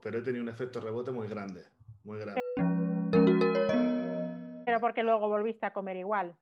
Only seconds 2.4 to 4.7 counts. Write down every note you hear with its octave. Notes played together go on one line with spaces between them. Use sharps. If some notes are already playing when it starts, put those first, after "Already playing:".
Already playing: B4
F3 G#3 C#4
F3 G#3 C#4 A#4
F#4
A#4
C#5
F3 B3 D#5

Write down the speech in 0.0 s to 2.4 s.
pero he tenido un efecto rebote muy grande. Muy grande.